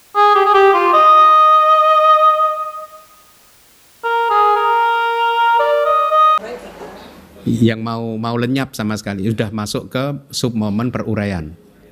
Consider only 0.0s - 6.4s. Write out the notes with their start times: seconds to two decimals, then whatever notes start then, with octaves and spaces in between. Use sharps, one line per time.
0.16 G#4
0.35 G4
0.45 G#4
0.54 G4
0.74 F4
0.93 D#5
4.04 A#4
4.30 G#4
4.56 A#4
5.59 D5
5.85 D#5
6.11 D#5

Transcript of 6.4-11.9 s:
Yang mau mau lenyap sama sekali sudah masuk ke sub momen peruraian.